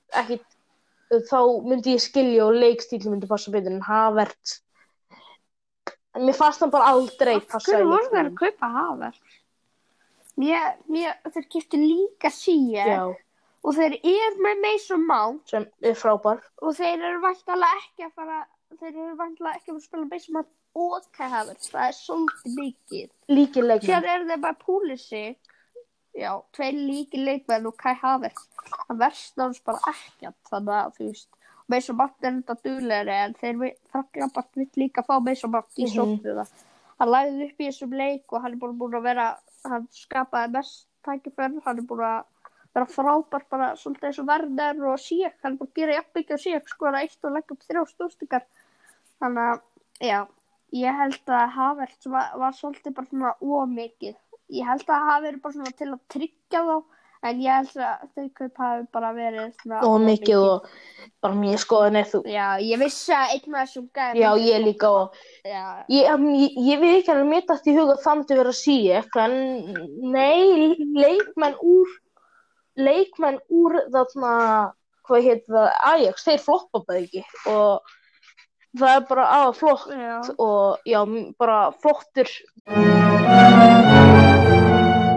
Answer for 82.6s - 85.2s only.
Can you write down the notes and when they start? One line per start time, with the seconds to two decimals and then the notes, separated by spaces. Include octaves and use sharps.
82.71 A2 F3 G#3 D#5
83.28 B2 G3 A#3 F#5
83.58 F5
83.86 F#2 C#3 E3 A3 F#5
84.15 G5
84.43 A#2 F3 A3 G5
84.72 F#5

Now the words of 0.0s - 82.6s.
ekki þá myndi ég skilja og leikstíl myndi passa betur en Havertz en mér fannst hann bara aldrei Af passa hverju í voru þeir leiknum. að kaupa Havertz? Mér, mér, þeir giftu líka Ziyech. Já, og þeir eru með Mason Mount. Sem er frábær. Og þeir eru vantalega ekki að fara þeir eru vantalega ekki að fara að spila Mason Mount og Kai Havertz, það er svolítið mikið. Líki leikmenn. Síðan eru þeir bara Pulisic. Já, tveir líki leikmenn og Kai Havertz. Það verst náttúrulega bara ekkert þannig að þú veist Mount er þetta duglegri en þeir fraklapart vill líka fá Mount í Mhm. sóknuna hann lagði upp í þessum leik og hann er búin, búin að vera hann skapaði mest tækifærð hann er búin að vera frábær bara svolítið eins og Werner og Sík hann er búin að gera jafnbyggja og Sík skora eitt og leggja upp þrjá stóðstingar þannig að, já ég held að Havertz var, var svolítið bara svona ómikið ég held að verið bara svona til að tryggja þá en ég held að þau kaup hafi bara verið og mikið og bara mér skoðin er þú. Já, ég vissi að einn af þessum gæðum Já, ég líka og já, ég, ég, ég vil ekki alveg mér dætt í huga að það myndi vera sík en nei, leikmenn úr leikmenn úr þarna hvað heit það, Ajax, þeir floppa bara ekki. Og það er bara aða flott já. og já, bara flottur